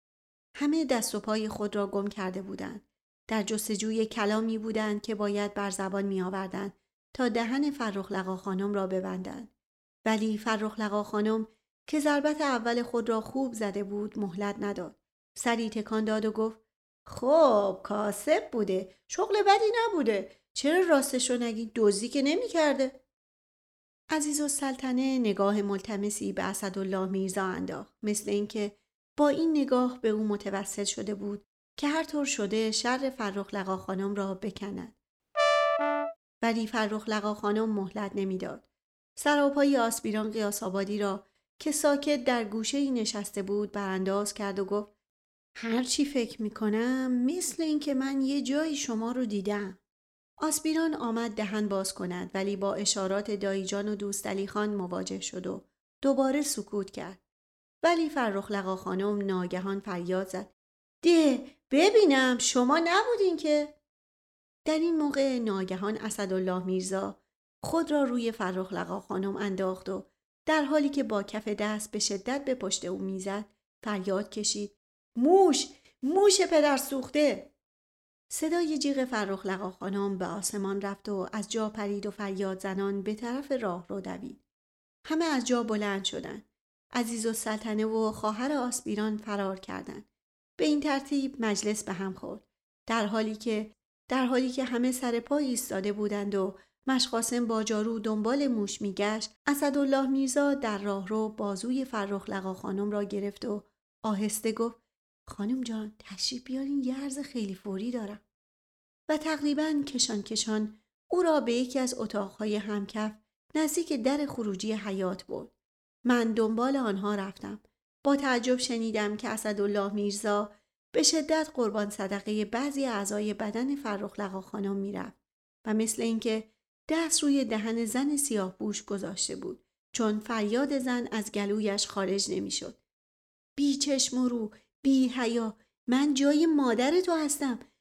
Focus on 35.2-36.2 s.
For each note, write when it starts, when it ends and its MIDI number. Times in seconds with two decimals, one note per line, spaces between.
35.36 35.75 74
35.36 36.08 76
35.79 36.03 62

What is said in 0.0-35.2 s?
همه دست و پای خود را گم کرده بودند. در جستجوی کلامی بودند که باید بر زبان می آوردند تا دهن فرخ لقا خانم را ببندند. ولی فرخ لقا خانم که ضربت اول خود را خوب زده بود مهلت نداد. سری تکان داد و گفت خب کاسب بوده شغل بدی نبوده چرا راستشو نگی؟ دزدی که نمی‌کرده. عزیز و سلطنه نگاه ملتمسی به اسدالله میرزا انداخت. مثل اینکه با این نگاه به او متوسل شده بود که هر طور شده شر فرخ لقا خانم را بکند.